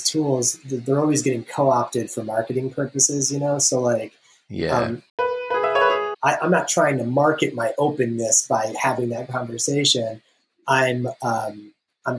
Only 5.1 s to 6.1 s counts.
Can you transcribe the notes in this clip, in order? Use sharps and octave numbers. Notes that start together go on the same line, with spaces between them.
B4
B4
G#4
E5
C#5
B4
G#4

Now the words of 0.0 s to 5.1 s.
tools they're always getting co-opted for marketing purposes you know? So like yeah. um,